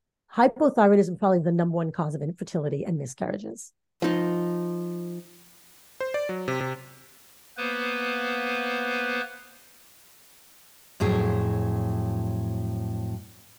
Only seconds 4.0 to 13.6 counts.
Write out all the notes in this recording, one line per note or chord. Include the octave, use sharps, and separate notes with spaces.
F3 D#4
C5
D5
F#3
C3
C3
A#3 B3 B4 C5
F2 A2 F#3 G#4